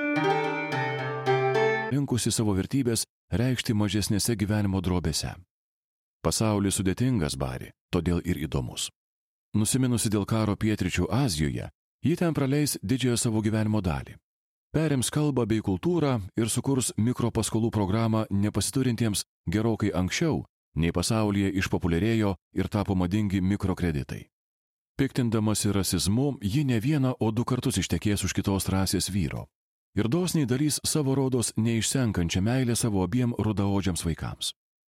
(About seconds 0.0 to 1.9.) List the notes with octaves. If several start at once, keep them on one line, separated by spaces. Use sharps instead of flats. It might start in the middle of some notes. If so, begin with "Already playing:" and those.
Already playing: D4
D#3
G4
A4
D4
C3 A4
C3
C3 G4
A3 A4